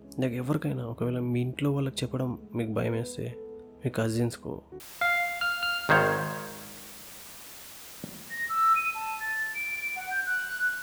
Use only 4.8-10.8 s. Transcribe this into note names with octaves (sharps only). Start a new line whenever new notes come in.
F5
F6
F6
G#1 D#3 C5 C#5 F5
A#6
E6
D#7
A5
A6
D7
F#5
G6
F#6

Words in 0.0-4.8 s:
నాకు ఎవరికైనా ఒకవేళ మీ ఇంట్లో వాళ్ళకి చెప్పడం మీకు భయం వేస్తే మీ కజిన్స్కో